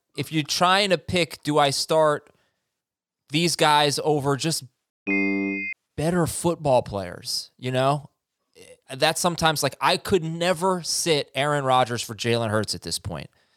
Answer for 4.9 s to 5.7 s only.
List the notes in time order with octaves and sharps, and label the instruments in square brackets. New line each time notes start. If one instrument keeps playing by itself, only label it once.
[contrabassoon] G2 [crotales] C7 D#7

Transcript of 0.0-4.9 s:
if you're trying to pick, do I start these guys over just